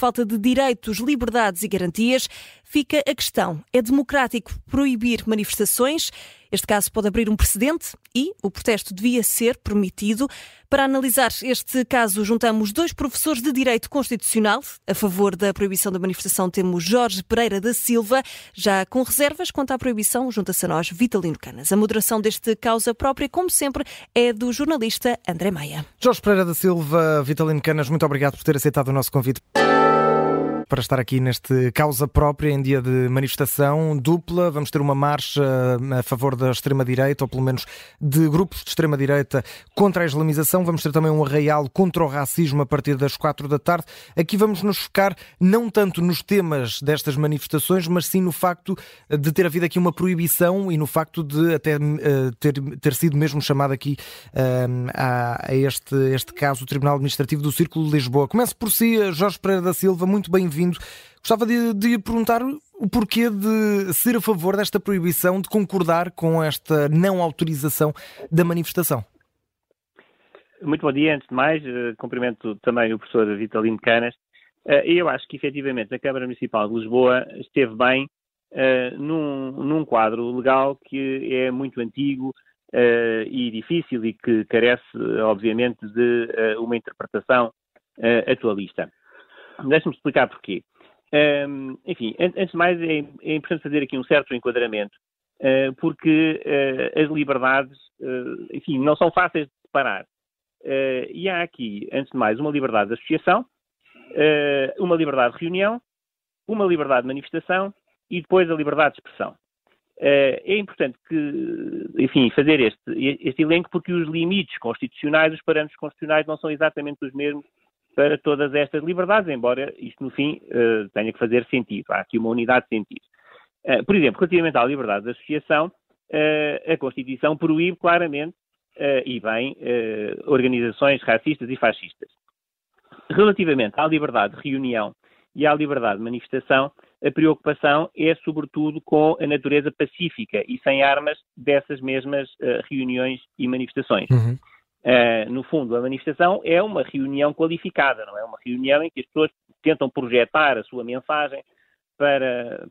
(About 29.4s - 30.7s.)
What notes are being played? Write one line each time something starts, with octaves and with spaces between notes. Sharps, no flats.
D#2 B3 C#4 G4 A4 A5